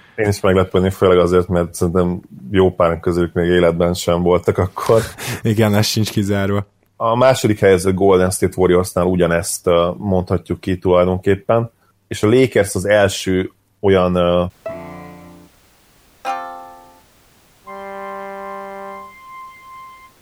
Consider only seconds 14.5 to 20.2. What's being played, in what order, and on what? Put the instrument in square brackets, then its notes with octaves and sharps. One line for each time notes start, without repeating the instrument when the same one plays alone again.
[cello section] F2 D3 [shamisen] E5
[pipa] C4 F4 G4 A4
[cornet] G3 [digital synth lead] C6